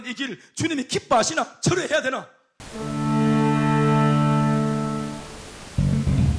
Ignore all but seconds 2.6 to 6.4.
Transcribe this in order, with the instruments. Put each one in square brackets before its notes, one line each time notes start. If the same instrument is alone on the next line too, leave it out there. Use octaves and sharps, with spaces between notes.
[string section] D3 A3
[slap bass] F#1
A3
F#1 C2 F2 G#2
D2 A#2 D3 G#3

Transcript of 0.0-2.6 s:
이길 주님이 기뻐하시나 철회해야 되나